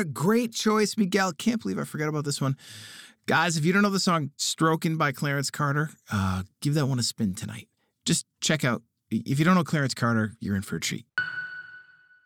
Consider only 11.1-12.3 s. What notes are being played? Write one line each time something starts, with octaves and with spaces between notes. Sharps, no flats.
F#6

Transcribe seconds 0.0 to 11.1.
Great choice, Miguel. Can't believe I forgot about this one. Guys, if you don't know the song Stroking by Clarence Carter, uh, give that one a spin tonight. Just check out if you don't know Clarence Carter, you're in for a treat.